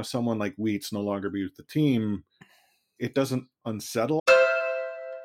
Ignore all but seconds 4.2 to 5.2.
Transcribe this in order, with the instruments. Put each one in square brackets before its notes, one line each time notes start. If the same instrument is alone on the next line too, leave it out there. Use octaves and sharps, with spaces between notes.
[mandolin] C5 E5 F6